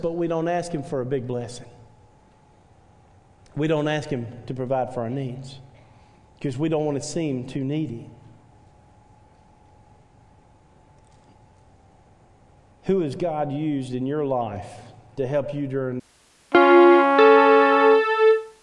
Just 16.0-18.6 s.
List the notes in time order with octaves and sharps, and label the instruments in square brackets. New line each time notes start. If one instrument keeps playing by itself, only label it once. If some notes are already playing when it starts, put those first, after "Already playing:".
[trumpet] C#4 [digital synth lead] F4
[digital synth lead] A4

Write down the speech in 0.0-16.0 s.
but we don't ask Him for a big blessing. We don't ask Him to provide for our needs because we don't want to seem too needy. Who has God used in your life to help you during